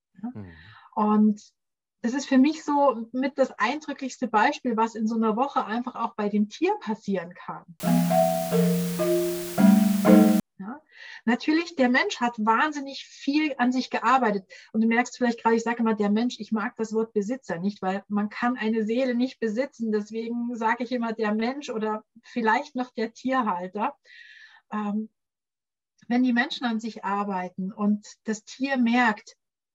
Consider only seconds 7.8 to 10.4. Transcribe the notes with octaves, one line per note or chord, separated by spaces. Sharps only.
F3 G#3 B3
E5 F#5
F3 A4 A#4
F4 D#5
G3 A3 C#4
F#3 G3 A3 D#4 A4 C5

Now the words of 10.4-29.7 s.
Ja? Natürlich, der Mensch hat wahnsinnig viel an sich gearbeitet. Und du merkst vielleicht gerade, ich sage immer, der Mensch, ich mag das Wort Besitzer nicht, weil man kann eine Seele nicht besitzen. Deswegen sage ich immer der Mensch oder vielleicht noch der Tierhalter. Ähm, wenn die Menschen an sich arbeiten und das Tier merkt,